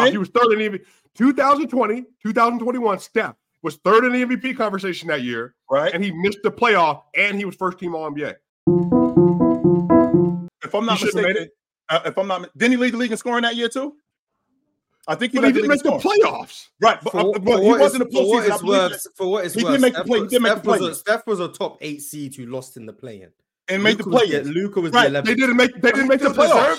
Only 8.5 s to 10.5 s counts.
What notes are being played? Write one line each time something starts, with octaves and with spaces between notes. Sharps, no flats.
F3
B3 E4
F3
B3 E4
F3
B3 E4
F3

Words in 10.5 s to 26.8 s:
If I'm not He shouldn't made mistaken, uh, if I'm not, didn't he lead the league in scoring that year too? I think he But he didn't make the scoring. playoffs. Right, but, For, uh, but he wasn't in is- the for what postseason. I it's believe worth, for what it's He did worth, make the Steph play- he was- did make the Steph was play-in. a- Steph was a top eight seed who lost in the play-in. and made the Luka was play. Luka was Right, the 11th. They didn't make. They didn't make the playoffs.